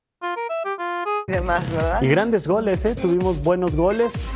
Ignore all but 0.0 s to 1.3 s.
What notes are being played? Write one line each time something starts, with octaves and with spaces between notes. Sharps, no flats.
F4
A#4
E5
G4
F4
G#4